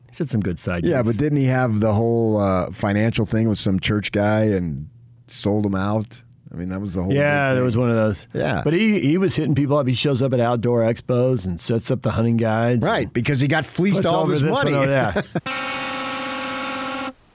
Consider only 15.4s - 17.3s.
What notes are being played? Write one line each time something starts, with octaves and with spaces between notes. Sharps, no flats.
C4 C#4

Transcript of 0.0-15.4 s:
He's had some good side Yeah, gigs. Yeah, but didn't he have the whole uh, financial thing with some church guy and sold him out? I mean, that was the whole. Yeah, there was one of those. Yeah. But he, he was hitting people up. He shows up at outdoor expos and sets up the hunting guides. Right, because he got fleeced all this this money. One, oh, yeah.